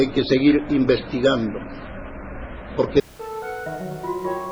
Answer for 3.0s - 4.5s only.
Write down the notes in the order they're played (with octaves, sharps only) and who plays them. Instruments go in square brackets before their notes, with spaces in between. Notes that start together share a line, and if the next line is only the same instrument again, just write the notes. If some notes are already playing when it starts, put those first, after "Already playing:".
[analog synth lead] A4 [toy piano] A#4
[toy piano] B4 [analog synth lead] F#5
[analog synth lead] D#3 [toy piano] E5
[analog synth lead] F#3
[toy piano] F4 F#4
[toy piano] F4 A#4 G5 [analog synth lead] C#5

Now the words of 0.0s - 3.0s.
hay que seguir investigando. Porque